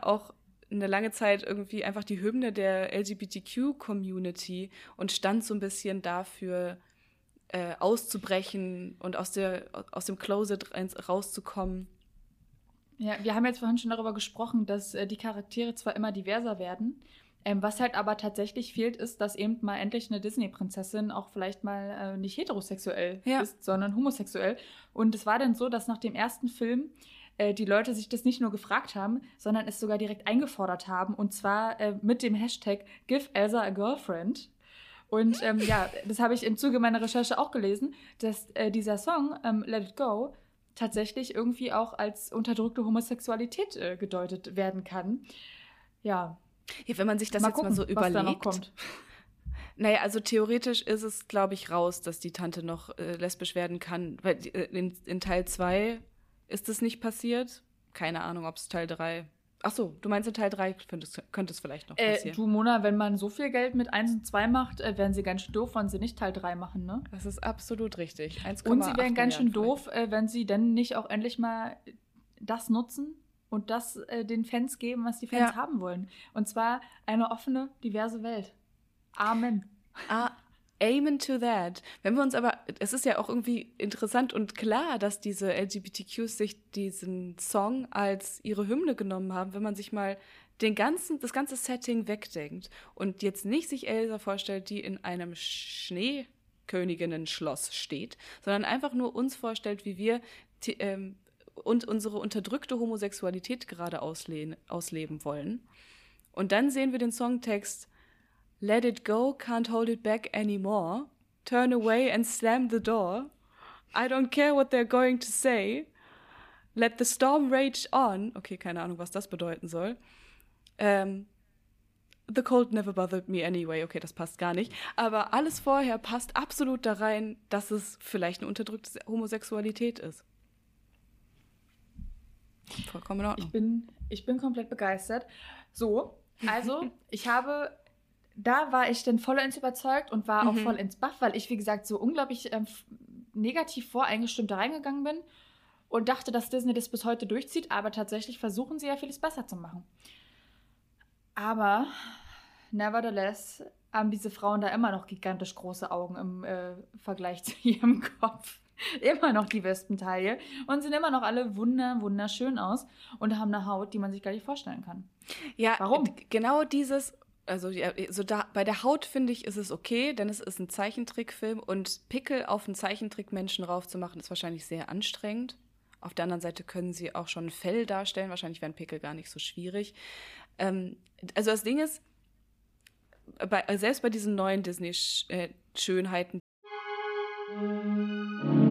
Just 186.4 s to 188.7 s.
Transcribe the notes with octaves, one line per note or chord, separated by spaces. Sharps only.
G#4 G#5 C6 C#6 F#6
G#3 G#4
D#6 F#6
D3 F3 A3 C#4 D#4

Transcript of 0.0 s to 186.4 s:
auch eine lange Zeit irgendwie einfach die Hymne der LGBTQ-Community und stand so ein bisschen dafür, äh, auszubrechen und aus, der, aus dem Closet rauszukommen. Ja, wir haben jetzt vorhin schon darüber gesprochen, dass äh, die Charaktere zwar immer diverser werden, ähm, was halt aber tatsächlich fehlt, ist, dass eben mal endlich eine Disney-Prinzessin auch vielleicht mal äh, nicht heterosexuell ja. ist, sondern homosexuell. Und es war dann so, dass nach dem ersten Film äh, die Leute sich das nicht nur gefragt haben, sondern es sogar direkt eingefordert haben. Und zwar äh, mit dem Hashtag Give Elsa a Girlfriend. Und ähm, ja, das habe ich im Zuge meiner Recherche auch gelesen, dass äh, dieser Song ähm, Let It Go tatsächlich irgendwie auch als unterdrückte Homosexualität äh, gedeutet werden kann. Ja, ja, wenn man sich das mal jetzt gucken, mal so überlegt. Was da noch kommt. Naja, also theoretisch ist es, glaube ich, raus, dass die Tante noch äh, lesbisch werden kann. Weil äh, in, in Teil 2 ist es nicht passiert. Keine Ahnung, ob es Teil 3. Ach so, du meinst in Teil 3 könnte es vielleicht noch passieren. Äh, du, Mona, wenn man so viel Geld mit 1 und 2 macht, äh, werden sie ganz schön doof, wenn sie nicht Teil 3 machen, ne? Das ist absolut richtig. 1, und sie wären ganz schön doof, äh, wenn sie dann nicht auch endlich mal das nutzen, und das äh, den Fans geben, was die Fans ja. haben wollen. Und zwar eine offene, diverse Welt. Amen. Ah, Amen to that. Wenn wir uns aber, es ist ja auch irgendwie interessant und klar, dass diese LGBTQs sich diesen Song als ihre Hymne genommen haben, wenn man sich mal den ganzen, das ganze Setting wegdenkt und jetzt nicht sich Elsa vorstellt, die in einem Schneeköniginnen-Schloss steht, sondern einfach nur uns vorstellt, wie wir ähm, und unsere unterdrückte Homosexualität gerade ausleben, ausleben wollen. Und dann sehen wir den Songtext Let it go, can't hold it back anymore. Turn away and slam the door. I don't care what they're going to say. Let the storm rage on. Okay, keine Ahnung, was das bedeuten soll. Ähm, the cold never bothered me anyway. Okay, das passt gar nicht. Aber alles vorher passt absolut da rein, dass es vielleicht eine unterdrückte Homosexualität ist. Vollkommen in Ordnung. Ich bin, ich bin komplett begeistert. So, also ich habe, da war ich dann vollends überzeugt und war auch mhm. voll ins Buff, weil ich, wie gesagt, so unglaublich ähm, negativ voreingestimmt da reingegangen bin und dachte, dass Disney das bis heute durchzieht, aber tatsächlich versuchen sie ja vieles besser zu machen. Aber, nevertheless, haben diese Frauen da immer noch gigantisch große Augen im äh, Vergleich zu ihrem Kopf. immer noch die Wespentaille und sehen immer noch alle wunder, wunderschön aus und haben eine Haut, die man sich gar nicht vorstellen kann. Ja, warum? Genau dieses also ja, so da bei der Haut finde ich ist es okay, denn es ist ein Zeichentrickfilm und Pickel auf einen Zeichentrickmenschen raufzumachen ist wahrscheinlich sehr anstrengend. Auf der anderen Seite können sie auch schon Fell darstellen. Wahrscheinlich wären Pickel gar nicht so schwierig. Ähm, also das Ding ist, bei, selbst bei diesen neuen Disney-Schönheiten,